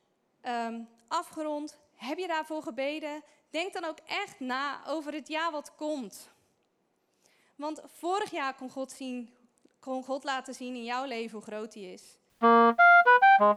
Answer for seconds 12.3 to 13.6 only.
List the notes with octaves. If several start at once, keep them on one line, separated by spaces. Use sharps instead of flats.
A#3
F5
B4
G5
G#3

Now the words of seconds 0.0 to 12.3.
um, afgerond? Heb je daarvoor gebeden? Denk dan ook echt na over het jaar wat komt. Want vorig jaar kon God, zien, kon God laten zien in jouw leven hoe groot hij is.